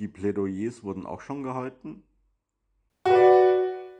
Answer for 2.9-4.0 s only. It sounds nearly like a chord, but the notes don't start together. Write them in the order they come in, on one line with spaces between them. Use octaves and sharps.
F#4 B4 D5